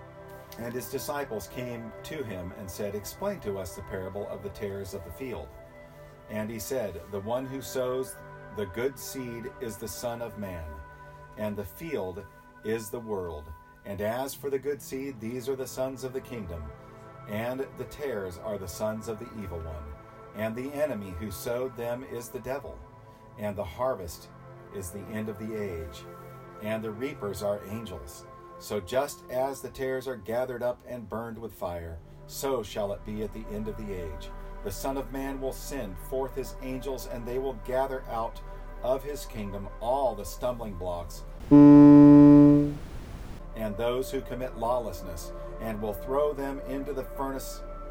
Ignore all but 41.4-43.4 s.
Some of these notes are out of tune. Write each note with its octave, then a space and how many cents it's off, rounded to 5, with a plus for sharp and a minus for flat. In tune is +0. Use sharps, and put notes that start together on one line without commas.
D3 -20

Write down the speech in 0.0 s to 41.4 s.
And his disciples came to him and said, Explain to us the parable of the tares of the field. And he said, The one who sows the good seed is the Son of Man, and the field is the world. And as for the good seed, these are the sons of the kingdom, and the tares are the sons of the evil one. And the enemy who sowed them is the devil, and the harvest is the end of the age, and the reapers are angels. So just as the tares are gathered up and burned with fire, so shall it be at the end of the age. The Son of Man will send forth his angels, and they will gather out of his kingdom all the stumbling blocks